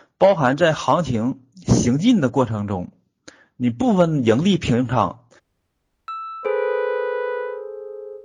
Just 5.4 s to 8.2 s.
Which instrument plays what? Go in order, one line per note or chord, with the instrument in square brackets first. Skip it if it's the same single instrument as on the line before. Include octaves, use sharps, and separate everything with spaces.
[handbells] E6
[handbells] G#4 A4 C5 [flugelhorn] B4